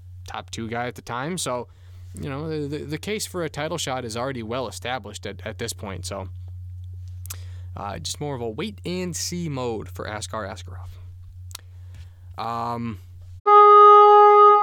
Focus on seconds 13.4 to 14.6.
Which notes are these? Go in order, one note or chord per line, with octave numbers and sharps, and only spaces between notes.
G#4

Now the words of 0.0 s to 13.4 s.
top two guy at the time. So, you know, the, the case for a title shot is already well established at, at this point. So, uh, just more of a wait and see mode for Askar Askarov. Um,